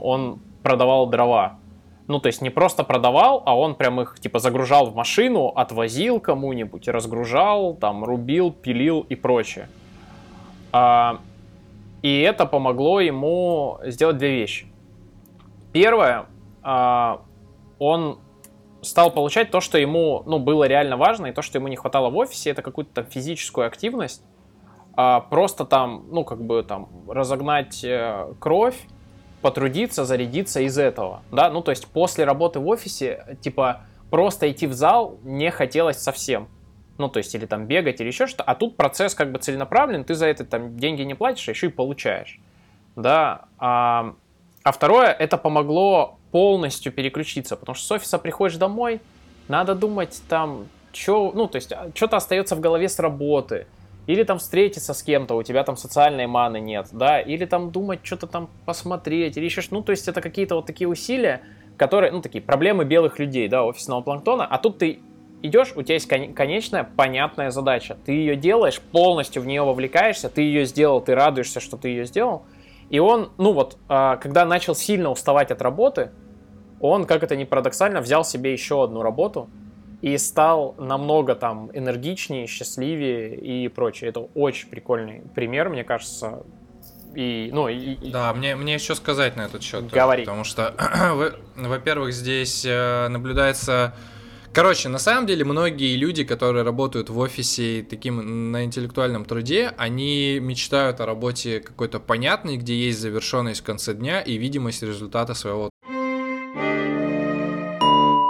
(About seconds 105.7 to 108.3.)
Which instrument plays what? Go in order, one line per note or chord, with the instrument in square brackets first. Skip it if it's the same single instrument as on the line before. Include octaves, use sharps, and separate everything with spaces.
[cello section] C4 C5
[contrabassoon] D2 [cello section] D4 G4 D#5
[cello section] F3 D#5
[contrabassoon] D2 [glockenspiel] B5